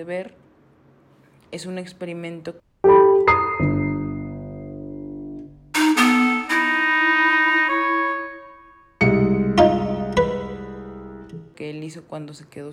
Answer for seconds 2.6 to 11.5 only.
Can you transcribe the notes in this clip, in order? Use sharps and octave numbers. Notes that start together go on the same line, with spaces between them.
G4 A4 B5
A#5 D#6 C7
G1
D#4
B3 A4
D#4 E4
C#5
C2 G#3 C#7
D#4 F4
B4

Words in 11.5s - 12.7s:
que él hizo cuando se quedó